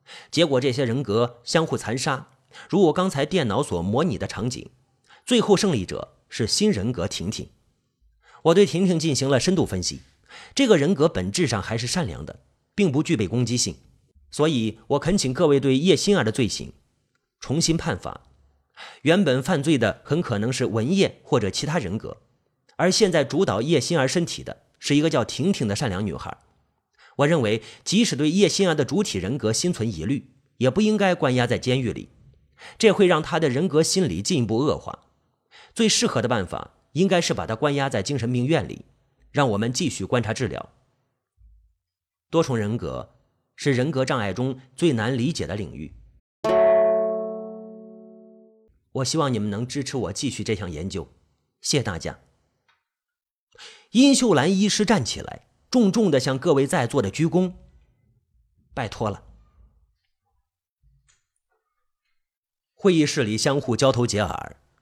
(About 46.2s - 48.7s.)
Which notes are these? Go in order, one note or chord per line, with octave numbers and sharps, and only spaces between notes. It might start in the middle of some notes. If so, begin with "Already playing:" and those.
F#3 A3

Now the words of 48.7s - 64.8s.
我希望你们能支持我继续这项研究，谢谢大家。殷秀兰医师站起来，重重的向各位在座的鞠躬，拜托了。会议室里相互交头接耳，